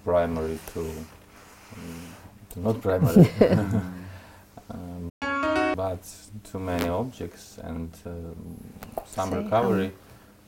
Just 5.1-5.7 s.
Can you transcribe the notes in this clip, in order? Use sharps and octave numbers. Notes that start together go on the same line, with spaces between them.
C#4
D#4
F#4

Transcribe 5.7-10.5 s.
but too many objects and um, some Say how recovery.